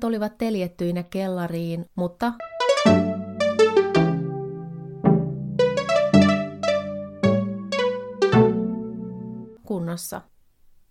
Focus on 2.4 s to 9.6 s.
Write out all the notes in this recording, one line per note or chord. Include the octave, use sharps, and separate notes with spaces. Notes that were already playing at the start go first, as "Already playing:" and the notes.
Already playing: E5
B4
C#5
D5
G2 F#3 A3 E5
D5
A4
G4
C#2 C#3 E3 G4
D2 C#3 E3 G3
B4
C#5
E5
D5
F#2 D3 G3 E5
D5
E5
E5
D5
A2 G3 C#5
C#5
B4
G4
C#2 B2 F#3 A3 A4